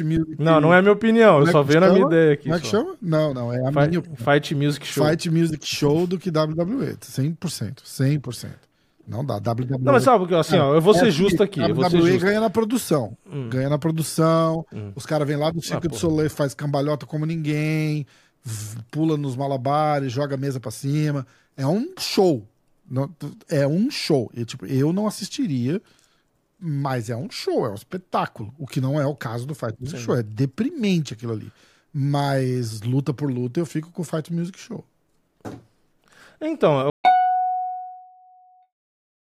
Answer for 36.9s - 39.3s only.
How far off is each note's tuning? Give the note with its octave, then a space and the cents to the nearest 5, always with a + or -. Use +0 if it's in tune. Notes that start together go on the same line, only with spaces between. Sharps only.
F#5 -5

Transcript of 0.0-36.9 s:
Music. Não, não é a minha opinião, eu é só vendo a minha ideia aqui. Como é que só. chama? Não, não, é a Fi- minha Fight Music Show. Fight Music Show do que WWE. 100%. 100%. Não dá. WWE. Não, mas sabe assim, ó, eu vou É ser assim, justo aqui, eu ser WWE ganha na produção. Ganha na produção. Os caras vêm lá do Circo Ah, do. Soleil, faz cambalhota como ninguém, pula nos malabares, joga a mesa pra cima. É um show. É um show. E, tipo, eu não assistiria, mas é um show, é um espetáculo. O que não é o caso do Fight Music Show. É deprimente aquilo ali. Mas luta por luta eu fico com o Fight Music Show. Então,